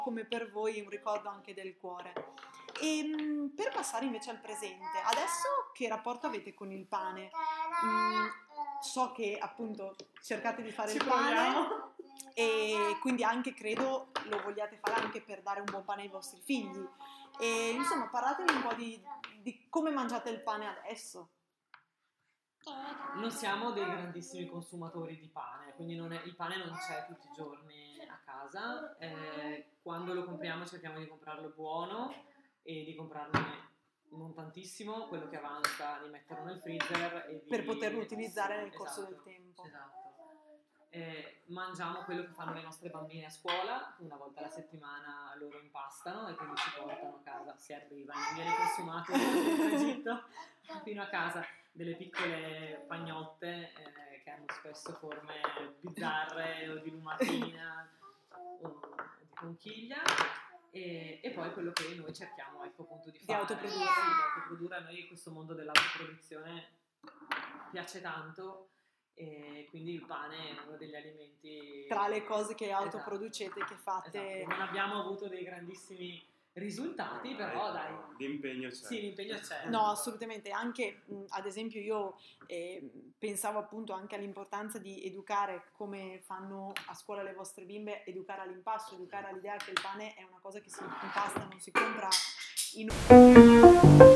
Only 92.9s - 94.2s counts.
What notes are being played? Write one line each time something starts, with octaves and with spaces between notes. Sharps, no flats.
B3
A#3
F4
G1
C5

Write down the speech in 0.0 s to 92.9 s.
come per voi, un ricordo anche del cuore. E mm, per passare invece al presente, adesso che rapporto avete con il pane? Mm, so che appunto cercate di fare Ci il pane proviamo. E quindi anche credo lo vogliate fare anche per dare un buon pane ai vostri figli. E insomma, parlatevi un po' di, di come mangiate il pane adesso. Non siamo dei grandissimi consumatori di pane, quindi non è- il pane non c'è tutti i giorni a casa. eh, quando lo compriamo cerchiamo di comprarlo buono e di comprarne non tantissimo, quello che avanza di metterlo nel freezer e di- Per poterlo utilizzare nel corso esatto, del tempo. Esatto. Eh, mangiamo quello che fanno le nostre bambine a scuola, una volta alla settimana loro impastano e quindi ci portano a casa, se arriva, non viene consumato in Egitto, fino a casa delle piccole pagnotte eh, che hanno spesso forme bizzarre o di lumatina o di conchiglia e, e poi quello che noi cerchiamo ecco, appunto di Di fare autoprodurre. Sì, di autoprodurre a noi questo mondo dell'autoproduzione piace tanto e quindi il pane è uno degli alimenti Tra le cose che Esatto. autoproducete, che fate... Esatto, non abbiamo avuto dei grandissimi risultati però Ecco, dai L'impegno c'è. sì l'impegno c'è No, assolutamente, anche mh, ad esempio io eh, pensavo appunto anche all'importanza di educare come fanno a scuola le vostre bimbe, educare all'impasto, educare all'idea che il pane è una cosa che si impasta, non si compra in